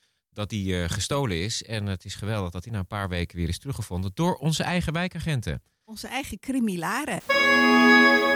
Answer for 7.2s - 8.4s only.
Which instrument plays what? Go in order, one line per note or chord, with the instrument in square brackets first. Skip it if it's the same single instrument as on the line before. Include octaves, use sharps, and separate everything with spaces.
[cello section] B3 E4 G#4 [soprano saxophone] C#5